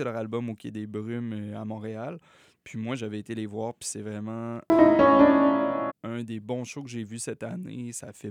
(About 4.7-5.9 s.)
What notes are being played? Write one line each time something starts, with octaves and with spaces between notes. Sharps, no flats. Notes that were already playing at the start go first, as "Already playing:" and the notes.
Already playing: E4 F4
D#4
C#4
D4